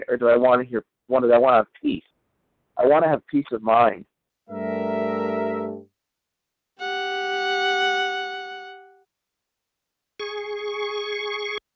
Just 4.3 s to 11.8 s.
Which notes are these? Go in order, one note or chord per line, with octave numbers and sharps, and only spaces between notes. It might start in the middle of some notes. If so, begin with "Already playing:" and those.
G2 G3 A3 A#4 E5
G4 F#5
G#4 C#6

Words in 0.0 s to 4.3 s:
or do I want to hear? One, do I want to have peace? I want to have peace of mind,